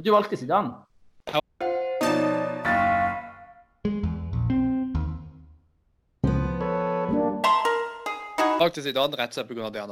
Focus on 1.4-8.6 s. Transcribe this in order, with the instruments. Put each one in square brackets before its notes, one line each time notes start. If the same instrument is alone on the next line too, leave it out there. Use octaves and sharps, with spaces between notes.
[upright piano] F4 [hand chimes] C5 F#5
[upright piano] B2 F3 [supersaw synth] D#4 A5 [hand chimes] C#5 D5
[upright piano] F#1 D#2 A6 [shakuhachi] F5 [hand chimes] C#6 F6 B6
[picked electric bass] G#3
E2
A#1
C4
D#2
[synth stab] C#2 [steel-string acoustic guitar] F3 B3
[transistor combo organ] A4 B4 C#5
[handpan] G3 A#3 D4
[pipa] E5 A5 A#5 C6
A#4
G#4
D#4 E4 F#4 G#4